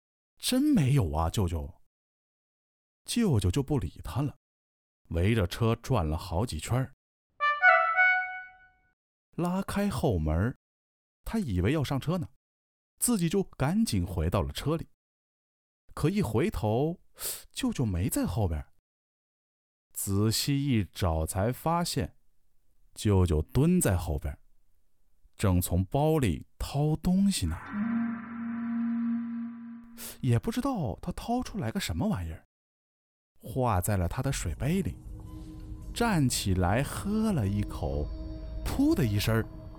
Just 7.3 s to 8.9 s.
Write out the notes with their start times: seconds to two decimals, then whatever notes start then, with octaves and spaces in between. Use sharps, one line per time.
7.42 D5
7.62 F#5
7.68 E5
7.96 F#5